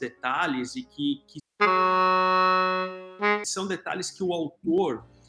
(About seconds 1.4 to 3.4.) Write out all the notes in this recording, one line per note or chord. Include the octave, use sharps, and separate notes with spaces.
G#3
F#3
G#3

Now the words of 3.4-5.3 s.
são detalhes que o autor